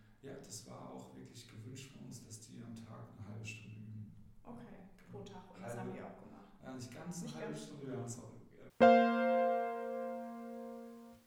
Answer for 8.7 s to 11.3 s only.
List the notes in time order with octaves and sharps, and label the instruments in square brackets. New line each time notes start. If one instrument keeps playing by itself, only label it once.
[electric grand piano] A#3 C5 F5